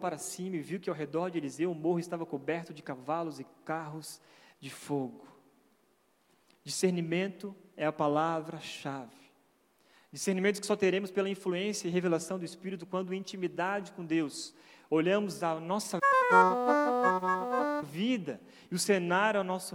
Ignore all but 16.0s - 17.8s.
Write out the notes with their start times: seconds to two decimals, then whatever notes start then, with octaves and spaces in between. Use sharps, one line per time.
16.02 C#5
16.12 C5
16.21 B4
16.31 F#3 A#4
16.50 B3
16.67 D4
16.85 B3
17.03 F#3 C#5
17.21 F#3
17.27 C#5
17.40 B3
17.52 C5
17.58 D4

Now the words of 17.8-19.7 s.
vida e o cenário ao nosso